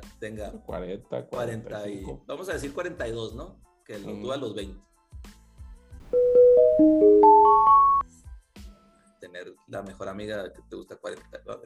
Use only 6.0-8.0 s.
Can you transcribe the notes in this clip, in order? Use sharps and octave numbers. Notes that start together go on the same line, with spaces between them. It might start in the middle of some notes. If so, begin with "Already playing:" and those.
B4
B4
D#5
D#4
G#4
A5
C#6
C#6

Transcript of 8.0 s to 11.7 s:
Tener la mejor amiga que te gusta 40,